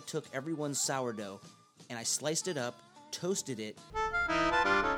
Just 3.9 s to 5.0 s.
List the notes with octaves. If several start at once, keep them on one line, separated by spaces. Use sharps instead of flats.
A4
F5
E3 D#4 E4
F4 B4 A5
G3 D4 F4
C#4 D#4 A4